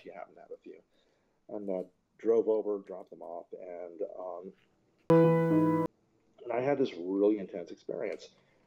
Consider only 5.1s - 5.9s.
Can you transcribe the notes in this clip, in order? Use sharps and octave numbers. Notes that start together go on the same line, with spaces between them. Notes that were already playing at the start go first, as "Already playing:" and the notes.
Already playing: E3 B4
E3
G#2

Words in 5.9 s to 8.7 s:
and I had this really intense experience.